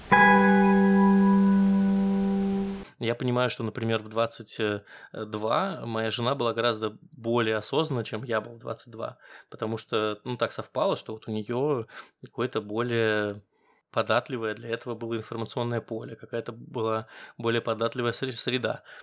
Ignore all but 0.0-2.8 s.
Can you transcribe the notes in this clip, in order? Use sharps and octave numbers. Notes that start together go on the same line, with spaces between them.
G3 B4 G#5